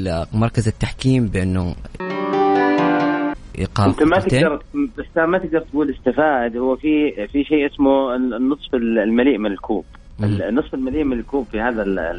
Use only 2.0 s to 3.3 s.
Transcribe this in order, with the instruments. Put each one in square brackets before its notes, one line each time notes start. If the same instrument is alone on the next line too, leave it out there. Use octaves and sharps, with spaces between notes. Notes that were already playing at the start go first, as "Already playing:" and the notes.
Already playing: [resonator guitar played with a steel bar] F#3
[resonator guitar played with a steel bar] G3 [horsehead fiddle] D4
[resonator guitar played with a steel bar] G4
B3
F3
F3